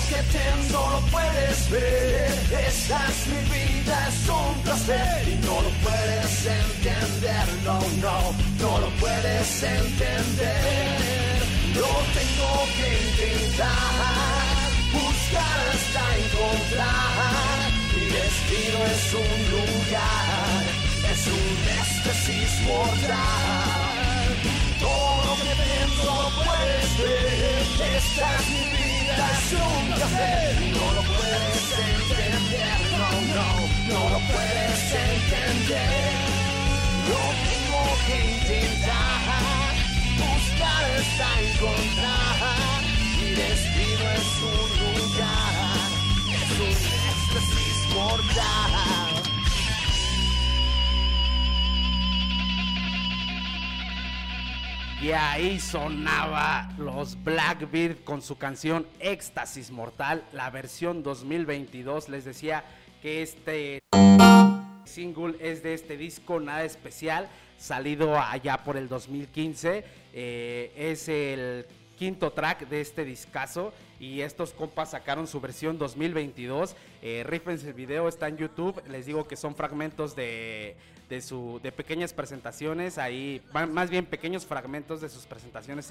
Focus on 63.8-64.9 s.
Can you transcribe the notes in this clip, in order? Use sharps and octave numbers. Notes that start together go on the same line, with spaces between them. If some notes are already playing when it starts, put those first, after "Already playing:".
G2
G3 A#3 F4 A#4